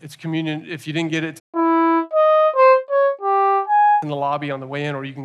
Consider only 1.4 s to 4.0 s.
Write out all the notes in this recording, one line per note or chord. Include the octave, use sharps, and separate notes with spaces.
E4
D#5
C5
C#5
G4
G#5